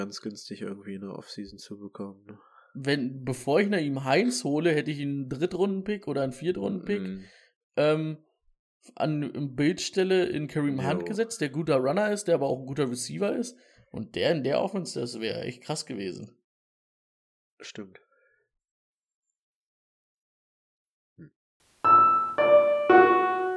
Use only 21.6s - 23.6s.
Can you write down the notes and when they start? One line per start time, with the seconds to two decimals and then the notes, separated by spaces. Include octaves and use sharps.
21.85 E6
22.38 D5
22.90 F#4